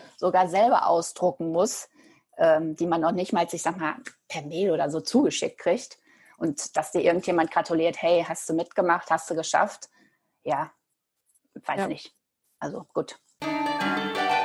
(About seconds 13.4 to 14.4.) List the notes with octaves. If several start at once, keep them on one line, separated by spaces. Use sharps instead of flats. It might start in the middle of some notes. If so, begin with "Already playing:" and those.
D4 D#4
D5
G#2 F#3 G3 C#4 G#5
A4
G4 B4 D5 F#5 G5
B4 G5 A5